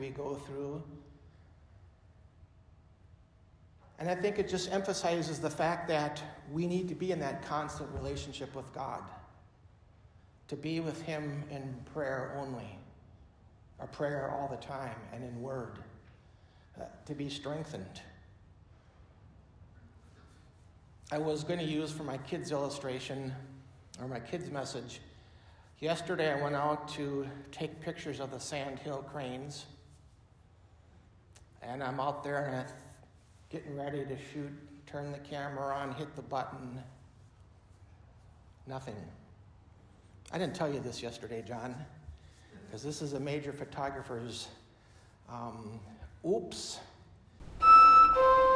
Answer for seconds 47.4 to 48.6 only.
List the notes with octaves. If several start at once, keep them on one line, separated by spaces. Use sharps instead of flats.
E6
C5